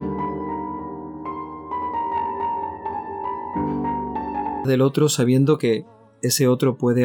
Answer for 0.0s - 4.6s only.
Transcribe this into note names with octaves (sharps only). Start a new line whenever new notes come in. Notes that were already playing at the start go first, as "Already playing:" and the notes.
Already playing: D#2 D3 G3 A#3 B5
B5
A#5
B5
C6
B5
B5
A#5
A#5
A5
A#5
A5
A5
G#5
B5
D2 D3 G3 B3 A#5
A#5
A5
G#5
A5